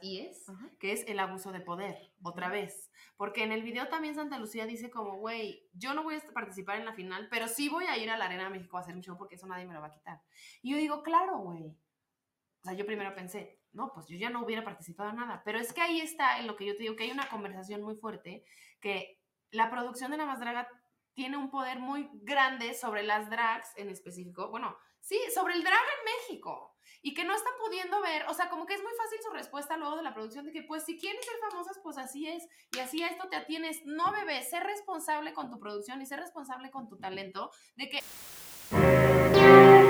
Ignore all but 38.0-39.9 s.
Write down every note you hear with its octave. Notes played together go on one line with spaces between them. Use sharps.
D#2 C3 F#3
C3 D#3 F#3 G4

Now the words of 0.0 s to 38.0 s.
IES, Ajá. que es el abuso de poder, otra vez. Porque en el video también Santa Lucía dice como, güey, yo no voy a participar en la final, pero sí voy a ir a la Arena de México a hacer un show porque eso nadie me lo va a quitar. Y yo digo, claro, güey. O sea, yo primero pensé, no, pues yo ya no hubiera participado en nada. Pero es que ahí está en lo que yo te digo, que hay una conversación muy fuerte, que la producción de La Más Draga tiene un poder muy grande sobre las drags en específico. Bueno, sí, sobre el drag en México. Y que no están pudiendo ver, o sea, como que es muy fácil su respuesta luego de la producción de que, pues, si quieren ser famosas, pues así es. Y así a esto te atienes. No, bebé, sé responsable con tu producción y sé responsable con tu talento de que